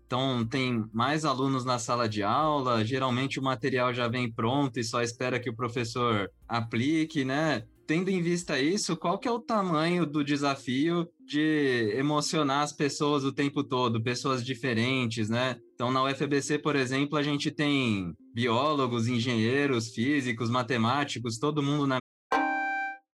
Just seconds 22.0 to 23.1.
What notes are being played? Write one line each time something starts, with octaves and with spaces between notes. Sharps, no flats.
C4 C#4 D#4 G5